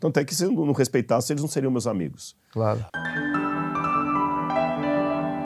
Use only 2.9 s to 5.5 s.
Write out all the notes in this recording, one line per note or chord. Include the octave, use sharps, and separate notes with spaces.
E2 G6
A6
D3 G6
G3 E6
E2
E2 D6
E6
D3 D6
G3 B5
E2
G5
E2 E5
D3
D5
G3
E5
E2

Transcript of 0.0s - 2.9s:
Tanto é que se eu não respeitasse, eles não seriam meus amigos. Claro.